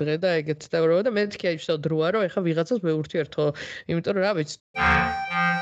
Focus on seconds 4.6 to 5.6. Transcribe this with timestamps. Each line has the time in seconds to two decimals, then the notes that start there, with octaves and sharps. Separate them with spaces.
4.76 D#2 D3 F3 G5
5.30 F3 G5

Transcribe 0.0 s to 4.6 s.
დღე და ეგეთ და რო და მე თქი აი შევ დროა რომ ეხა ვიღაცას მეურთიერთო იმიტომ რომ რა ვიცი